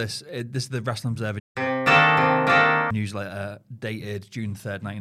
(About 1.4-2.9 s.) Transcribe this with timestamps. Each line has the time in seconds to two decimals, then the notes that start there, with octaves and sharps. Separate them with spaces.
1.57 C3
1.86 D#3 A#3 D4 A4
2.17 C3
2.47 D#3 A#3 D4 A4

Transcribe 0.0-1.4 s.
this. uh, This is the Wrestling Observer